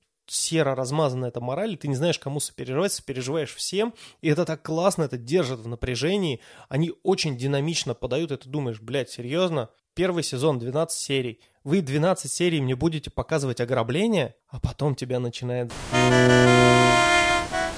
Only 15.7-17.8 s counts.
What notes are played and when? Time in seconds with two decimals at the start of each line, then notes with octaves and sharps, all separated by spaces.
15.93 B2 D#4 F4
16.10 D4 E4
16.28 D4 E4
16.46 D#4 F4
17.52 E4 F#4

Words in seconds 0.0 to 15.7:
серо размазана эта мораль, ты не знаешь, кому сопереживать, сопереживаешь всем, и это так классно, это держит в напряжении, они очень динамично подают, и ты думаешь, блядь, серьезно? Первый сезон, 12 серий, вы 12 серий мне будете показывать ограбление, а потом тебя начинает